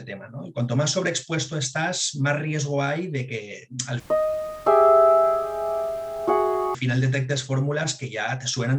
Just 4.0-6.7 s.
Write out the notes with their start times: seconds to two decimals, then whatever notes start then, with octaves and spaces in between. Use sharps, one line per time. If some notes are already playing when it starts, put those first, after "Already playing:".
4.10 D#5
4.66 G4 G#4 E5
6.27 F#4 G#4 F#5